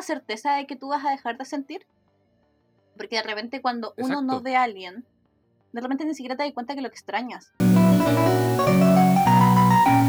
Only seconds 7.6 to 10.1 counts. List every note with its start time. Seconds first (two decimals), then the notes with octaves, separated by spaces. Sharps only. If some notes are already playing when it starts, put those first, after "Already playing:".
Already playing: A#2 F#3 B3 D4
7.76 E4
7.92 D4
8.00 E4
8.06 A#2 A#3 C#4 D4
8.17 E4
8.26 F#4
8.59 C#5
8.67 C#3 F#3 C#4 D5
8.81 E5
8.97 F#5
9.16 G5
9.26 B2 F#3 B3 A#5
9.41 B5
9.57 B5
9.71 A#5
9.86 A#2 A#3 C#4 G5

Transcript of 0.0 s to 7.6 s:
certeza de que tú vas a dejar de sentir. Porque de repente cuando uno no ve a alguien, de repente ni siquiera te das cuenta que lo extrañas.